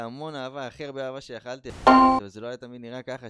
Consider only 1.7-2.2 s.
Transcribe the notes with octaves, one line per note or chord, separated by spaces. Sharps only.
C4 F4 C6